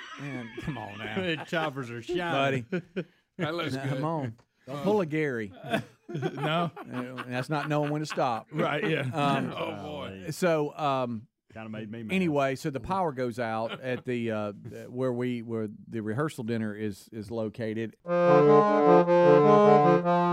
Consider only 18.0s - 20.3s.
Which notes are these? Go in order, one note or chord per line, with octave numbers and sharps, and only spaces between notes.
F3
D3
G#3
D3
F3
F3
D3
G#3
D3
F3
F3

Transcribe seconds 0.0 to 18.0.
Man, come on now, the choppers are shining. buddy. that looks good. Come on. Don't pull a Gary. No, That's not knowing when to stop. right? Yeah. Oh boy. So, um, Kind of made me mad. anyway, so the power goes out at the uh, where we where the rehearsal dinner is is located,